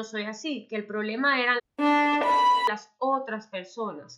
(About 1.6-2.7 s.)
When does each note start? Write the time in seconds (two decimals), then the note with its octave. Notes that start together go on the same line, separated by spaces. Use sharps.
1.79 D4
2.25 B5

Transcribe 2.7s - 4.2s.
las otras personas,